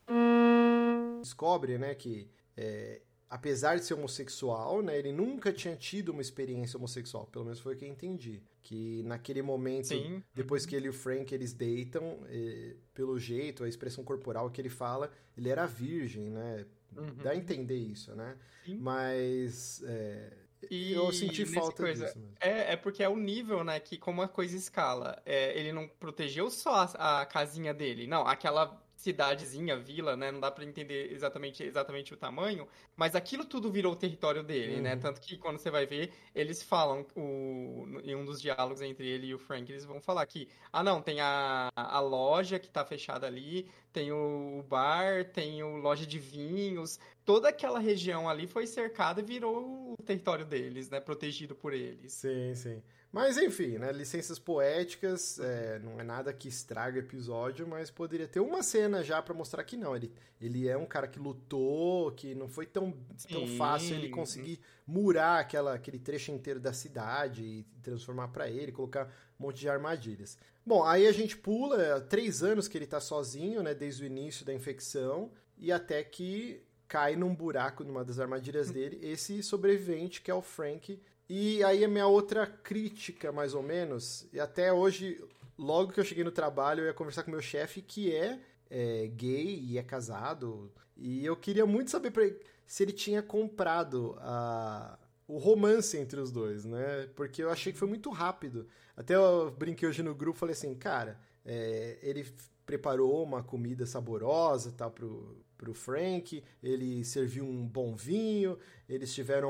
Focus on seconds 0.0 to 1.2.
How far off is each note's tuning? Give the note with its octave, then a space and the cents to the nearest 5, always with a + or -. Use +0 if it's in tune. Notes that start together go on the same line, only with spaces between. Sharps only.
A#3 +25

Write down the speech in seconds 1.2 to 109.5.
descobre né, que é, apesar de ser homossexual, né, ele nunca tinha tido uma experiência homossexual, pelo menos foi o que eu entendi. Que naquele momento, Sim. depois que ele e o Frank eles deitam, e, pelo jeito, a expressão corporal que ele fala, ele era virgem, né? Uhum. Dá a entender isso, né? Sim. Mas é, e eu senti falta coisa, disso. Mesmo. É, é porque é o nível, né, que como a coisa escala. É, ele não protegeu só a, a casinha dele, não, aquela cidadezinha, vila, né? Não dá para entender exatamente, exatamente o tamanho, mas aquilo tudo virou o território dele, né? uhum. né? Tanto que quando você vai ver, eles falam, o, em um dos diálogos entre ele e o Frank, eles vão falar que, ah não, tem a, a loja que tá fechada ali, tem o bar, tem o loja de vinhos, toda aquela região ali foi cercada e virou o território deles, né? Protegido por eles. Sim, sim. Mas enfim, né? Licenças poéticas, é, não é nada que estraga o episódio, mas poderia ter uma cena já para mostrar que não. Ele, ele é um cara que lutou, que não foi tão, tão fácil ele conseguir murar aquela, aquele trecho inteiro da cidade e transformar para ele, colocar um monte de armadilhas. Bom, aí a gente pula é, três anos que ele tá sozinho, né? Desde o início da infecção e até que cai num buraco numa das armadilhas dele, esse sobrevivente que é o Frank. E aí a minha outra crítica, mais ou menos, e até hoje, logo que eu cheguei no trabalho, eu ia conversar com meu chefe, que é, é, gay e é casado, e eu queria muito saber pra, se ele tinha comprado a, o romance entre os dois, né? Porque eu achei que foi muito rápido. Até eu brinquei hoje no grupo, falei assim, cara, é, ele preparou uma comida saborosa tal pro, pro Frank, ele serviu um bom vinho, eles tiveram